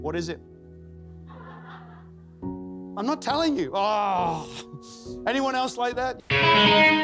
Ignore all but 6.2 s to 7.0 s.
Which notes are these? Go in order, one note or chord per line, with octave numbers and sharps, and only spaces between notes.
C#3
E4
G#3
D#4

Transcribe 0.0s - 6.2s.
What is it? I'm not telling you. Oh, anyone else like that?